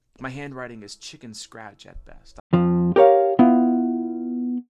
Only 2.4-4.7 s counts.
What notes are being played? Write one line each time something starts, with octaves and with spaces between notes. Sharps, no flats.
F2 F3
G4 A#4 C#5 F5
B3 E4 F4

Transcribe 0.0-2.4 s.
My handwriting is chicken scratch at best.